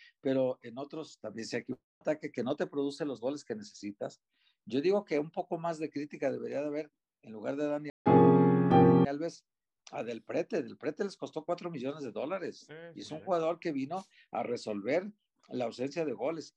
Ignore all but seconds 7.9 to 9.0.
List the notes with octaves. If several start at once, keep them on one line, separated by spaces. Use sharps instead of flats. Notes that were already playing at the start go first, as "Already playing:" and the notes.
C3 F3 A#3 C#4 G#4 G#5
C3 F3 A#3 C#4 G4 G5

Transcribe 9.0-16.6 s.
Alves, a Del Prete. Del Prete les costó cuatro millones de dólares. y es un jugador que vino a resolver la ausencia de goles.